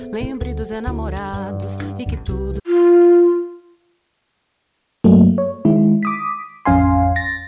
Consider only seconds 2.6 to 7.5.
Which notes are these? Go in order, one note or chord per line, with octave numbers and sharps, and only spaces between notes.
F4
G2 F#3 A3 A#3
C#5
D#3 G#3 E4
D6 D#6 B6
A1 F2 C#4 F5 G#5 C6
A6 A#6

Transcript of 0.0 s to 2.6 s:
lembre dos enamorados e que tudo